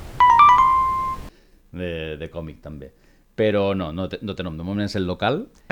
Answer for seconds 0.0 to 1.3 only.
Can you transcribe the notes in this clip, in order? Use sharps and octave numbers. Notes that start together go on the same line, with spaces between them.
B5
A#5
D6
B5
C6